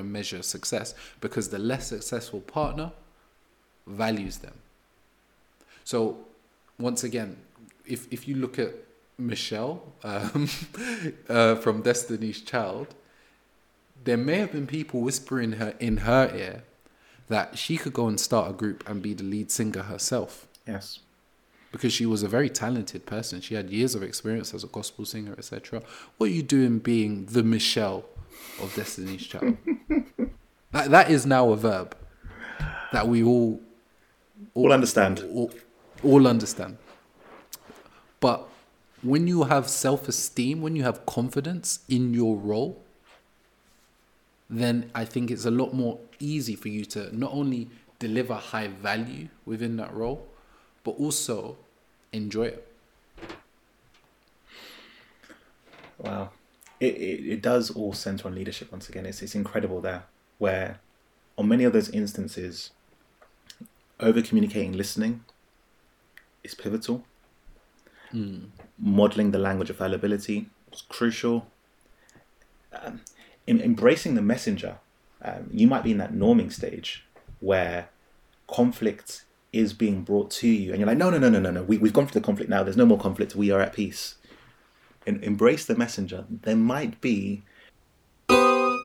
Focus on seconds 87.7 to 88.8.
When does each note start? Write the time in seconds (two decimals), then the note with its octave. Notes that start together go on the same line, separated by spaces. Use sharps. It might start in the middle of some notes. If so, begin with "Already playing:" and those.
88.29 B3 G4 B4 C5 D#6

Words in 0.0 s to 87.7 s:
measure success, because the less successful partner values them. So, once again, if, if you look at Michelle um, uh, from Destiny's Child, there may have been people whispering her in her ear that she could go and start a group and be the lead singer herself. Yes. Because she was a very talented person. She had years of experience as a gospel singer, etc. What are you doing being the Michelle of Destiny's Child? that, that is now a verb that we all all, all understand. All, all understand. But when you have self esteem, when you have confidence in your role, then I think it's a lot more easy for you to not only deliver high value within that role, but also enjoy it. Wow. It, it, it does all center on leadership once again. It's, it's incredible there, where on many of those instances, over communicating listening is pivotal. Mm. Modeling the language of fallibility is crucial. Um, in, embracing the messenger, um, you might be in that norming stage where conflict is being brought to you, and you're like, no, no, no, no, no, no. We, we've gone through the conflict now. There's no more conflict. We are at peace. And embrace the messenger. There might be